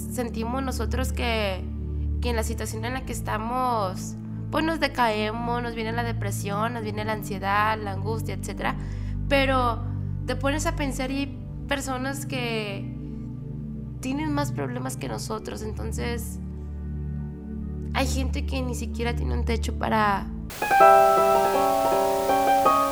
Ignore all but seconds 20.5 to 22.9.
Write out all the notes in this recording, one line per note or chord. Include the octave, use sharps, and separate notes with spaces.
G#5
G5
G3 E5
G3 E5
A#5
G#5
C#4 G5
A#5
G3 G#5
C#4 G5
G5
C#4 D#5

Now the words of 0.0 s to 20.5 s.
sentimos nosotros que, que en la situación en la que estamos, pues nos decaemos, nos viene la depresión, nos viene la ansiedad, la angustia, etc. Pero te pones a pensar y hay personas que tienen más problemas que nosotros, entonces hay gente que ni siquiera tiene un techo para